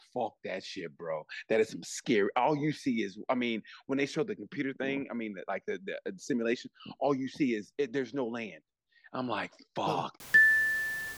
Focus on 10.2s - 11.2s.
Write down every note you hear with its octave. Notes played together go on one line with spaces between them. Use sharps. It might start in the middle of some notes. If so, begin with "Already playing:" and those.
A6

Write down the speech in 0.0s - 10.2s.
Fuck that shit, bro. That is some scary. All you see is, I mean, when they show the computer thing, I mean, like the, the, uh, the simulation, all you see is it, there's no land. I'm like, fuck.